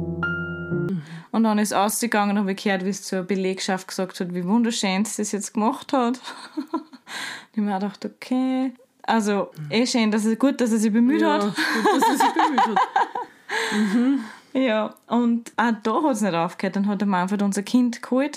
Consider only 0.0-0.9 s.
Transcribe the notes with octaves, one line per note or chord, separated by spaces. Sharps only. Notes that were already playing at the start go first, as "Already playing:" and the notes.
Already playing: F2 E3
F6
D3 F3